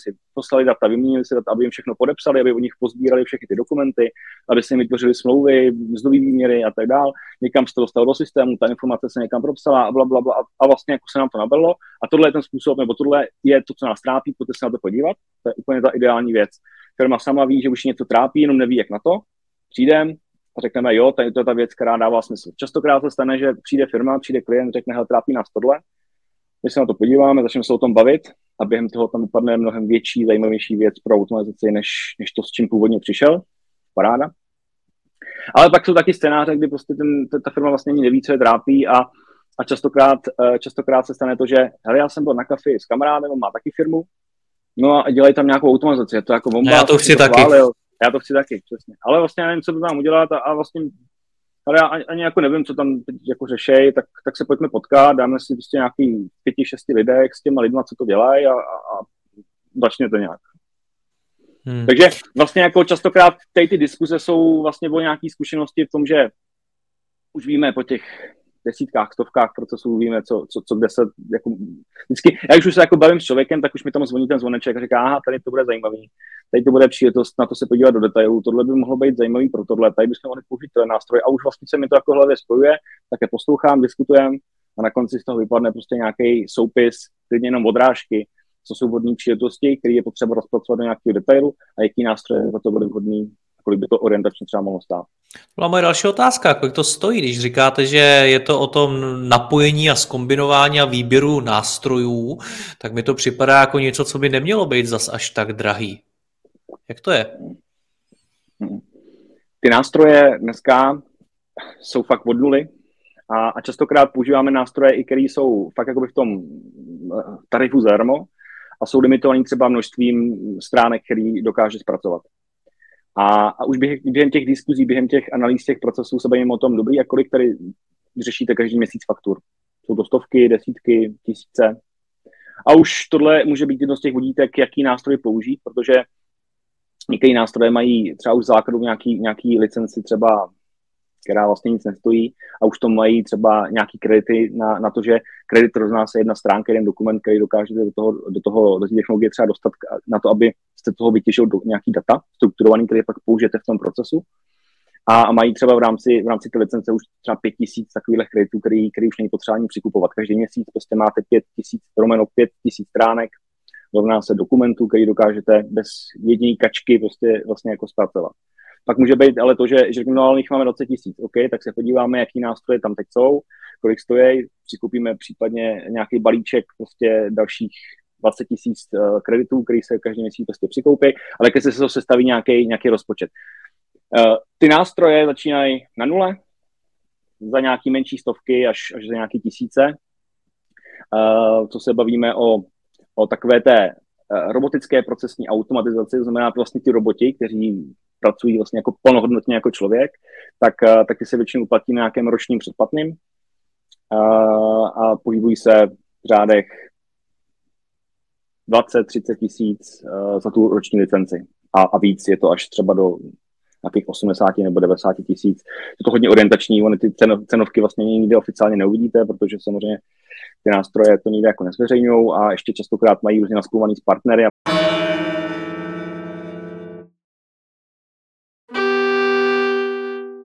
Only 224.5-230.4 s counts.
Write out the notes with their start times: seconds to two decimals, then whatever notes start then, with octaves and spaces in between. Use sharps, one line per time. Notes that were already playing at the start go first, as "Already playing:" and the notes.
224.66 F2 G#2 E3
228.72 B3 G4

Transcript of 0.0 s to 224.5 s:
si poslali data, vyměnili si data, aby jim všechno podepsali, aby o nich pozbírali všechny ty dokumenty, aby si jim vytvořili smlouvy, mzdové výměry a tak dál. Někam se to dostalo do systému, ta informace se někam propsala a bla, bla, bla, a vlastně jako se nám to nabilo. A tohle je ten způsob, nebo tohle je to, co nás trápí, pojďte se na to podívat. To je úplně ta ideální věc. Firma sama ví, že už něco trápí, jenom neví, jak na to. Přijdem, a řekneme, jo, to je ta věc, která dává smysl. Častokrát se stane, že přijde firma, přijde klient, řekne, hele, trápí nás tohle, my se na to podíváme, začneme se o tom bavit a během toho tam vypadne mnohem větší, zajímavější věc pro automatizaci, než, než to, s čím původně přišel. Paráda. Ale pak jsou taky scénáře, kdy prostě ten, ta, ta firma vlastně ani neví, co je trápí a, a častokrát, eh, častokrát se stane to, že hele, já jsem byl na kafi s kamarádem, on má taky firmu, no a dělají tam nějakou automatizaci, je to jako bomba. Já to chci to taky. Chválil, já to chci taky, přesně. Ale vlastně já nevím, co to tam udělat a, a vlastně ale já ani, ani jako nevím, co tam teď jako řešej, tak, tak se pojďme potkat, dáme si prostě nějaký pěti, šesti lidek s těma lidma, co to dělají a, a, a začne to nějak. Hmm. Takže vlastně jako častokrát ty, ty diskuze jsou vlastně o nějaké zkušenosti v tom, že už víme po těch desítkách, stovkách procesů, víme, co, co, co kde se, jako, vždycky, já když už se jako bavím s člověkem, tak už mi tam zvoní ten zvoneček a říká, aha, tady to bude zajímavý, tady to bude příležitost na to se podívat do detailů, tohle by mohlo být zajímavý pro tohle, tady bychom mohli použít ten nástroj. A už vlastně se mi to jako hlavě spojuje, tak je poslouchám, diskutujem a na konci z toho vypadne prostě nějaký soupis, klidně jenom odrážky, co jsou vhodné příležitosti, které je potřeba rozpracovat do nějakého detailu a jaký nástroje za to byly vhodný kolik by to orientačně třeba mohlo stát. Byla moje další otázka, kolik to stojí, když říkáte, že je to o tom napojení a skombinování a výběru nástrojů, tak mi to připadá jako něco, co by nemělo být zas až tak drahý. Jak to je? Ty nástroje dneska jsou fakt od nuly a, a častokrát používáme nástroje, i které jsou fakt jakoby v tom eh, tarifu zdarma a jsou limitovaný třeba množstvím stránek, který dokáže zpracovat. A, a už během, během těch diskuzí, během těch analýz těch procesů se bavíme o tom, dobrý, a kolik tady řešíte každý měsíc faktur. Jsou to stovky, desítky, tisíce. A už tohle může být jedno z těch vodítek, jaký nástroj použít, protože některé nástroje mají třeba už základu nějaký, nějaký licenci třeba která vlastně nic nestojí a už to mají třeba nějaký kredity na, na to, že kredit rozná se jedna stránka, jeden dokument, který dokážete do toho, do toho, do té technologie třeba dostat na to, aby jste toho vytěžil do nějaký data strukturovaný, který pak použijete v tom procesu. A, a mají třeba v rámci, v rámci té licence už třeba pět tisíc takových kreditů, který, který už není potřeba ani přikupovat. Každý měsíc prostě máte pět tisíc, romeno pět tisíc stránek, rovná se dokumentů, který dokážete bez jediné kačky prostě vlastně jako zpracovat. Pak může být ale to, že, že no, ale máme 20 tisíc, OK, tak se podíváme, jaký nástroje tam teď jsou, kolik stojí, přikupíme případně nějaký balíček prostě dalších 20 tisíc uh, kreditů, který se každý měsíc prostě přikoupí, ale když se to sestaví nějaký, nějaký rozpočet. Uh, ty nástroje začínají na nule, za nějaký menší stovky až, až za nějaký tisíce. Uh, co se bavíme o, o takové té robotické procesní automatizaci, to znamená vlastně ty roboti, kteří pracují vlastně jako plnohodnotně jako člověk, tak, eh, tak ty se většinou uplatí na nějakém ročním předplatným a, eh, a pohybují se v řádech 20-30 tisíc uh, za tu roční licenci. A, a víc je to až třeba do nějakých 80 nebo 90 tisíc. Je to hodně orientační, ony ty cenovky vlastně nikde oficiálně neuvidíte, protože samozřejmě ty nástroje to nikde jako nezveřejňují a ještě častokrát mají různě naspluvaný s partnery a